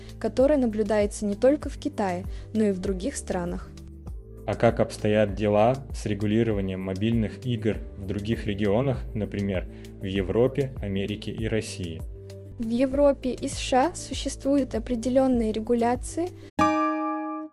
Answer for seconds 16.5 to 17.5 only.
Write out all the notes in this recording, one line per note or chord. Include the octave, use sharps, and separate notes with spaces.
D#4 G#5 D6